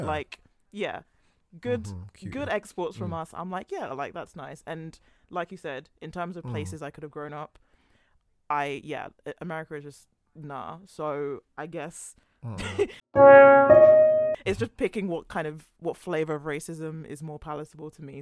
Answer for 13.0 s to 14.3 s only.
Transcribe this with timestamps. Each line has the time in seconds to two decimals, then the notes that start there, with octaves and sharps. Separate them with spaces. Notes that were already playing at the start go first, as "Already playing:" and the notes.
13.16 C#4 C#5
13.70 D#5